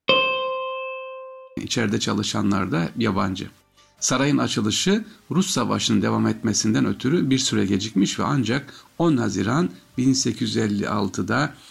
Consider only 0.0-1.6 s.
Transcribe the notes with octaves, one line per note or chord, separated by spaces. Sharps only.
C5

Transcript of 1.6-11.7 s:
içeride çalışanlar da yabancı. Sarayın açılışı Rus Savaşı'nın devam etmesinden ötürü bir süre gecikmiş ve ancak 10 Haziran 1856'da